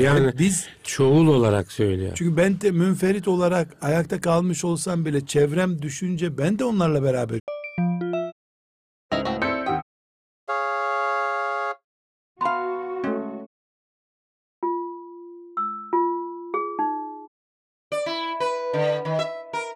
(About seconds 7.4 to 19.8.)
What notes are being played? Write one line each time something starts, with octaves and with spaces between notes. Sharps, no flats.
D5
D7
F3
F4
E5
C#2 D#4 E4 A#4 C5 F7
A2 C4 F#4
C4 E4 A4 D5 E6 G6 C#7
D#2 G4 F#5 G5 D#6
G#4 C#5 F5
B3 F#4 F5 A5 B5 C6
G#3 A3 C#4
F4
E6
F4
G#4
D#4
D5
E4
B4
D3
D#3
E5
A#4